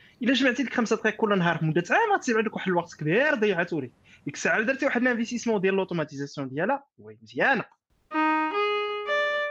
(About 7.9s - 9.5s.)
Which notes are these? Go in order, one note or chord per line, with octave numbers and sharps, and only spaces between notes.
D#4
G#4
D5